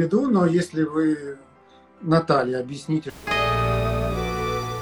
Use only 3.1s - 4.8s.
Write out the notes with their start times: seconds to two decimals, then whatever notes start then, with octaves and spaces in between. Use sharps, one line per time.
3.27 A#1 G3 A3 G#4 D5 D#5 D#6
4.15 F#4 A4 B4 D6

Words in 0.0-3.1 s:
виду, но если вы, Наталья, объясните,